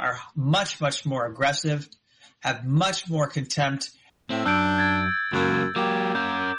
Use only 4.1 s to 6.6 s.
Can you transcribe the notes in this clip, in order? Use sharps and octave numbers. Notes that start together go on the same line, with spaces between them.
A2 C4
F#2 D4 E6 G6 D7
G#6 A6
C#2 F#2 A#3
F#3 A#3 G4 D6
C#4 A#4 G6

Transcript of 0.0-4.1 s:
are much, much more aggressive, have much more contempt.